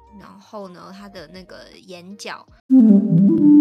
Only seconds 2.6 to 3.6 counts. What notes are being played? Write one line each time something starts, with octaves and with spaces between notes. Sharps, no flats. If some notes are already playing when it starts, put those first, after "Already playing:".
C4
A3
G3
E3
G3
E4
D4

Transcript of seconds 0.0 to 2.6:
然后呢，它的那个眼角